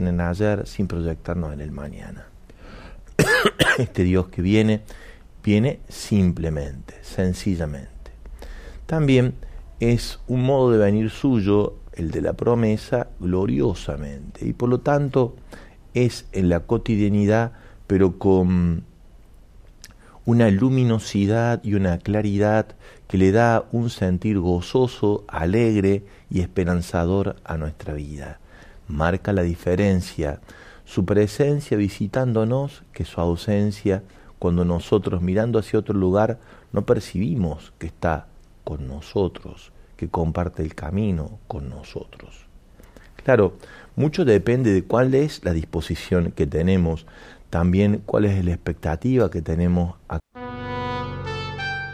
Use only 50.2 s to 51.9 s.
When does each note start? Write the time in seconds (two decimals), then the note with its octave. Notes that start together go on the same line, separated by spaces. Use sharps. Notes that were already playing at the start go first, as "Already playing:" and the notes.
50.36 F#1 A#2 B3
51.26 A4
51.59 G5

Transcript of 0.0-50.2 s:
en ayer, sin proyectarnos en el mañana. este Dios que viene, viene simplemente, sencillamente. También es un modo de venir suyo el de la promesa, gloriosamente. Y por lo tanto es en la cotidianidad, pero con una luminosidad y una claridad que le da un sentir gozoso, alegre y esperanzador a nuestra vida. Marca la diferencia su presencia visitándonos que su ausencia cuando nosotros mirando hacia otro lugar no percibimos que está con nosotros, que comparte el camino con nosotros. Claro, mucho depende de cuál es la disposición que tenemos, también cuál es la expectativa que tenemos, a